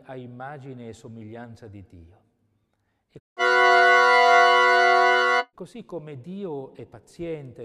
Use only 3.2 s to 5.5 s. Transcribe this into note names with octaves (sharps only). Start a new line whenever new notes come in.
B3 F#4 F5 B5 F#6